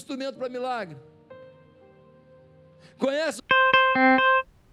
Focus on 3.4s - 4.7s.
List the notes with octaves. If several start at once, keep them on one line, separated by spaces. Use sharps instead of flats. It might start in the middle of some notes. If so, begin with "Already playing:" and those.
C5
C5
C4
C5